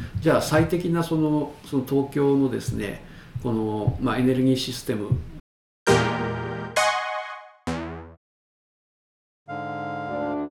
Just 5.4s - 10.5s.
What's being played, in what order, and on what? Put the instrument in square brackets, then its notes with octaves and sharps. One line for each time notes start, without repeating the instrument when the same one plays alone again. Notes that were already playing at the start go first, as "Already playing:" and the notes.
[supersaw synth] E2 A#2 G#3 G4 A#4 G6
D#5 F#5 G#5 C6 C#6
E2
[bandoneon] G#2 D3 F5
[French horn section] D2 D4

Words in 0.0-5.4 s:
じゃあ最適なそのその東京のですねこの、まあ、エネルギーシステム